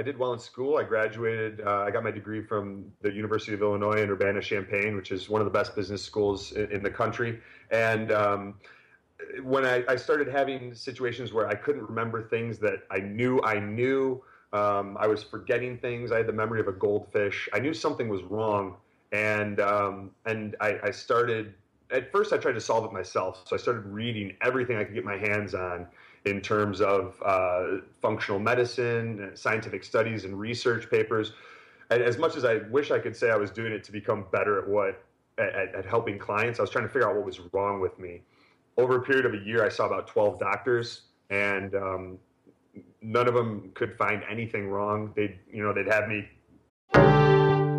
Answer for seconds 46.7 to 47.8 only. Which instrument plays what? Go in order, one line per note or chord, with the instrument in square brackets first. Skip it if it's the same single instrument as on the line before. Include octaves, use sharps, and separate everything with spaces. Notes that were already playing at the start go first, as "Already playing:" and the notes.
[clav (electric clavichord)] B1 D#3 G#3 [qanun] D3 [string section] G4 [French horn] A4